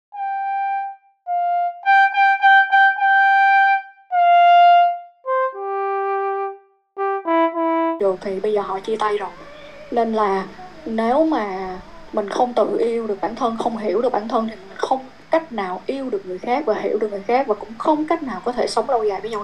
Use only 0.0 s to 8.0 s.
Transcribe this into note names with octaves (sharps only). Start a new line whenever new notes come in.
G5
F5
G5
G5
G5
G5
G5
F5
C5
G4
G4
E4
E4